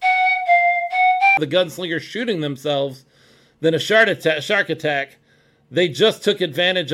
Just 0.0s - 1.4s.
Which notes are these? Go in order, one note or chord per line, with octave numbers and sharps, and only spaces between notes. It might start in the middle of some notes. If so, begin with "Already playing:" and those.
F#5
F5
F#5
G5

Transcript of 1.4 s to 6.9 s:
the gunslingers shooting themselves than a shark attack. Shark attack. They just took advantage